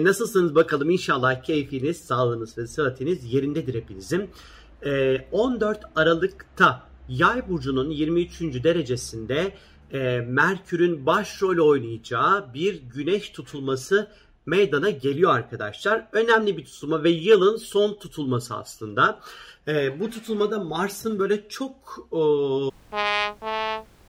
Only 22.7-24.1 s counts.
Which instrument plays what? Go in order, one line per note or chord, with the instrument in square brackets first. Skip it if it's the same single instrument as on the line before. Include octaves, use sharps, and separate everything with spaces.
[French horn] G#3
A3